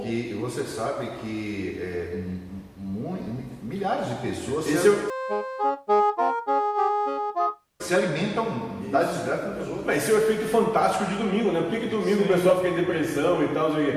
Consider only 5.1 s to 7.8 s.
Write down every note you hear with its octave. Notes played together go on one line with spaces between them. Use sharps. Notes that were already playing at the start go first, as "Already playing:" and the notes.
Already playing: C5
G#3
C#4 G#4
G#3 G#4
C4 F4 A#4
C#4 G#4
G4
C#4
F4 G#4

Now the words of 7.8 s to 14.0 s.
se alimentam da desgraça dos outros. Mas esse é o efeito fantástico de domingo, né? Por que, que domingo Sim. o pessoal fica em depressão e tal?